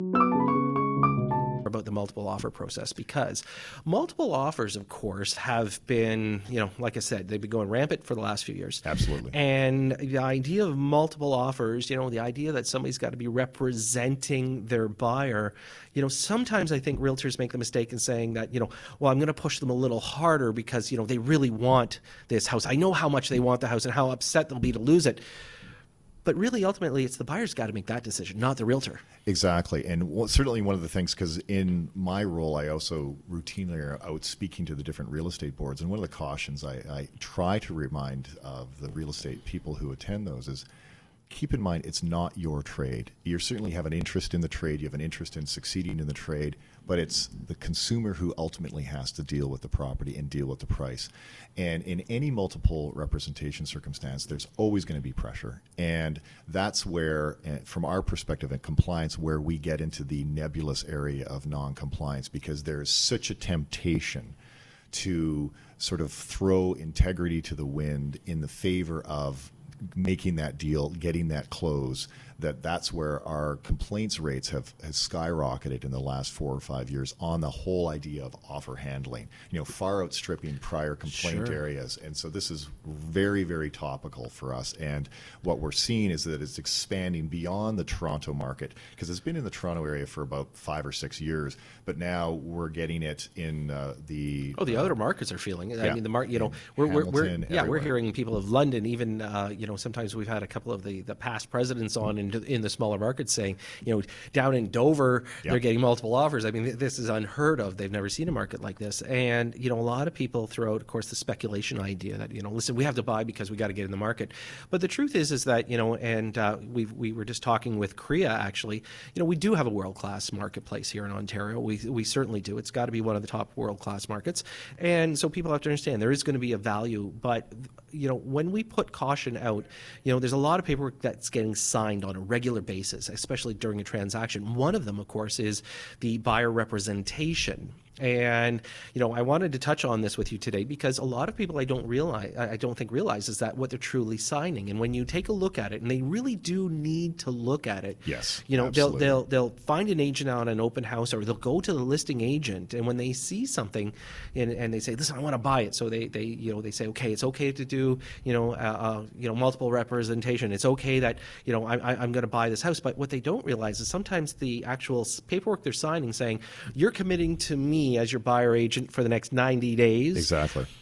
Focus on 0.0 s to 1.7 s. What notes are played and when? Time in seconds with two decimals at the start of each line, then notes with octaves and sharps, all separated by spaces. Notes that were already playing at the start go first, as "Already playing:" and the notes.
Already playing: F#3
0.13 B3 E6
0.20 D6
0.32 C#3 A5
0.40 B5
0.48 C#6
0.55 C#3
0.75 G#3 C#6
0.96 C#2
1.03 D6
1.17 B2
1.31 A5
1.37 C#2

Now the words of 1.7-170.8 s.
about the multiple offer process? Because multiple offers, of course, have been, you know, like I said, they've been going rampant for the last few years. Absolutely. And the idea of multiple offers, you know, the idea that somebody's got to be representing their buyer, you know, sometimes I think realtors make the mistake in saying that, you know, well, I'm going to push them a little harder because, you know, they really want this house. I know how much they want the house and how upset they'll be to lose it. But really, ultimately, it's the buyer's got to make that decision, not the realtor. Exactly. And certainly one of the things, because in my role, I also routinely are out speaking to the different real estate boards. And one of the cautions I, I try to remind of the real estate people who attend those is keep in mind it's not your trade. You certainly have an interest in the trade, you have an interest in succeeding in the trade, but it's the consumer who ultimately has to deal with the property and deal with the price. And in any multiple representation circumstance, there's always going to be pressure. And that's where, eh, from our perspective and compliance, where we get into the nebulous area of non compliance because there's such a temptation to sort of throw integrity to the wind in the favor of making that deal, getting that close, that that's where our complaints rates have has skyrocketed in the last four or five years on the whole idea of offer handling. You know, far outstripping prior complaint sure. areas, and so this is very very topical for us. And what we're seeing is that it's expanding beyond the Toronto market because it's been in the Toronto area for about five or six years, but now we're getting it in uh, the oh the uh, other markets are feeling it. Yeah. I mean the market, you know, we're, we're, we're yeah everywhere. we're hearing people of London, even uh, you know sometimes we've had a couple of the the past presidents on in the smaller markets saying, you know, down in Dover, yep. they're getting multiple offers. I mean, this is unheard of. They've never seen a market like this. And, you know, a lot of people throw out, of course, the speculation idea that, you know, listen, we have to buy because we got to get in the market. But the truth is, is that, you know, and uh, we we were just talking with CREA, actually, you know, we do have a world class marketplace here in Ontario. We, we certainly do. It's got to be one of the top world class markets. And so people have to understand there is going to be a value. But, you know, when we put caution out, you know, there's a lot of paperwork that's getting signed on a regular basis, especially during a transaction. One of them, of course, is the buyer representation And you know, I wanted to touch on this with you today because a lot of people I don't realize, I don't think realize, is that what they're truly signing. And when you take a look at it, and they really do need to look at it. Yes, you know, absolutely. they'll they'll they'll find an agent on an open house, or they'll go to the listing agent, and when they see something, and, and they say, "Listen, I want to buy it," so they they you know they say, "Okay, it's okay to do you know uh, uh, you know multiple representation. It's okay that you know I, I, I'm going to buy this house." But what they don't realize is sometimes the actual paperwork they're signing saying, "You're committing to me as your buyer agent for the next 90 days." Exactly.